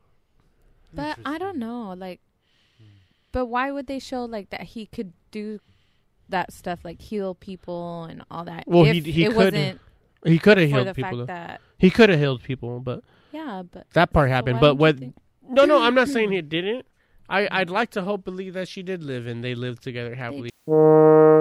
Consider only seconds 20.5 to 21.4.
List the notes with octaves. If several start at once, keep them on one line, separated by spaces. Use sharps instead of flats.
D#3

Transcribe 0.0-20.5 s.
But I don't know, like, but why would they show like that he could do that stuff, like heal people and all that? well, if he he it could wasn't he could have healed people. though. that He could have healed people, but yeah, but that part happened. why But what? No, no, I'm not saying he didn't. I I'd like to hope believe that she did live and they lived together happily.